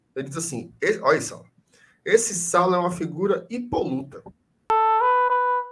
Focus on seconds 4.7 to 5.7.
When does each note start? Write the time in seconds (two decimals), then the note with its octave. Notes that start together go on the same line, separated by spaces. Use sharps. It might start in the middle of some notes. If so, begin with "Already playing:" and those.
Already playing: A4
5.01 B4
5.30 B4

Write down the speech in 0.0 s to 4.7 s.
Ele diz assim: olha só. Esse Saulo é uma figura hipoluta.